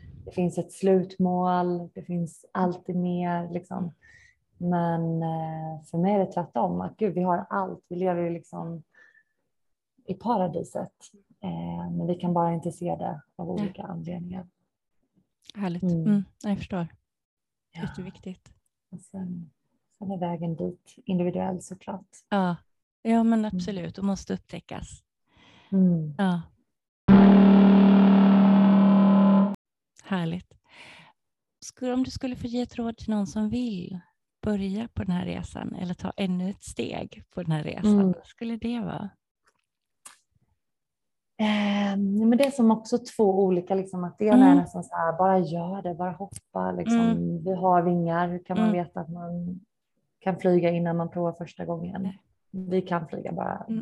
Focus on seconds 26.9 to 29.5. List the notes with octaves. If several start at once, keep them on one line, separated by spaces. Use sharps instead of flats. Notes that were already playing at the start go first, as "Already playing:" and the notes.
G3 A#3